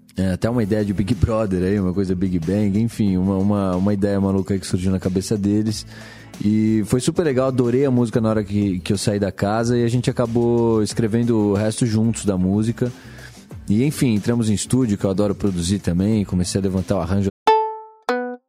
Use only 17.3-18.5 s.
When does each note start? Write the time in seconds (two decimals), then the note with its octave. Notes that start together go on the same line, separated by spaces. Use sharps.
17.47 A4
18.09 B3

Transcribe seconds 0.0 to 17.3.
É, até uma ideia de Big Brother aí, uma coisa Big Bang, enfim, uma, uma, uma ideia maluca aí que surgiu na cabeça deles. E foi super legal, adorei a música na hora que, que eu saí da casa e a gente acabou escrevendo o resto juntos da música. E enfim, entramos em estúdio, que eu adoro produzir também, comecei a levantar o arranjo,